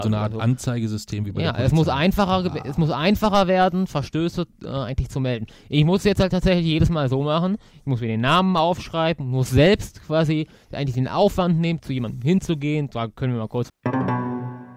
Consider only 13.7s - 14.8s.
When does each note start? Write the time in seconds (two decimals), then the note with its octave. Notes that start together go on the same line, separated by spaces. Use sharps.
13.86 B2
13.93 C3
14.01 F#2
14.08 B2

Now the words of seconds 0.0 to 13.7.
Also eine Art also, Anzeigesystem wie bei ja, es muss einfacher, ge- es muss einfacher werden, Verstöße äh, eigentlich zu melden. Ich muss jetzt halt tatsächlich jedes Mal so machen, ich muss mir den Namen aufschreiben, muss selbst quasi eigentlich den Aufwand nehmen, zu jemandem hinzugehen, da können wir mal kurz